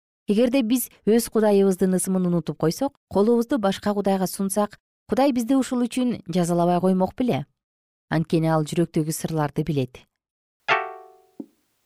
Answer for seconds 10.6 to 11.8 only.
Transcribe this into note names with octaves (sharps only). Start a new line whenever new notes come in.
F#4 G4 A4 E5 F5 G#5